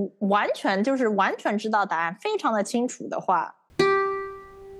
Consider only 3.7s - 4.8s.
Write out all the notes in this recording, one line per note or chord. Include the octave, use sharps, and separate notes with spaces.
G4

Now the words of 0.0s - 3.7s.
完全就是完全知道答案，非常的清楚的话，